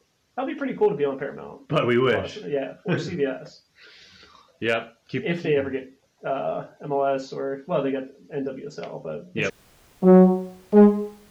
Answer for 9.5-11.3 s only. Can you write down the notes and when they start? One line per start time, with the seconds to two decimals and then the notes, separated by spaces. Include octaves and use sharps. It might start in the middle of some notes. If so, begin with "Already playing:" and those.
10.04 F#3
10.73 G#3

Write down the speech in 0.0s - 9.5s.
That'd be pretty cool to be on Paramount. But we wish. Yeah, or CBS Yep. Keep if they ever get uh, MLS or well, they got NWSL, but they Yep.